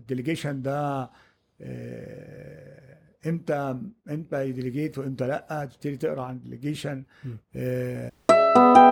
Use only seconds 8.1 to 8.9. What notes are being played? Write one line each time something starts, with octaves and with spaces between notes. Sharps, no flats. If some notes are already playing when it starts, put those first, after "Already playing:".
E5
B3
G5